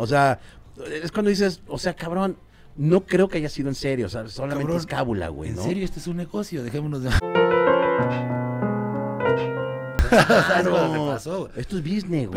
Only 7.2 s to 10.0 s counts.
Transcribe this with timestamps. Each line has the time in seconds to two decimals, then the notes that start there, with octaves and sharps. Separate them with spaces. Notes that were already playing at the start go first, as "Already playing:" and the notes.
Already playing: F3 A4
7.35 F3 A#4
7.51 B4
7.67 C#4 C5
7.82 B4
7.98 B2
8.30 B2
8.62 G#3
8.94 C#4
9.20 B4
9.25 C3 A#4
9.57 C4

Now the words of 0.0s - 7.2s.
O sea, es cuando dices, o sea, cabrón, no creo que haya sido en serio, o sea, solamente Cabrón, es cábula, güey, en ¿no? serio, este es un negocio, dejémonos de.